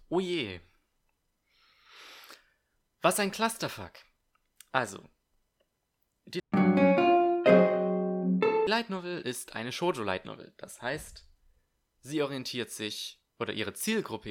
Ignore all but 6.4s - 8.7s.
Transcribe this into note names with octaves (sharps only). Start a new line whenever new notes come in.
G2 F#3
C#4
F4
F#3 C4 G#4 C5 D#5
A4